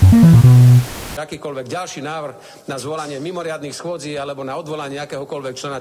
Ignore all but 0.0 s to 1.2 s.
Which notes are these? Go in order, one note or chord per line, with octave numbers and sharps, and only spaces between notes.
F#2
A#3
E3
A#2
B2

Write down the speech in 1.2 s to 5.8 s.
akýkoľvek ďalší návrh na zvolanie mimoriadných schôdzí alebo na odvolanie akéhokoľvek člena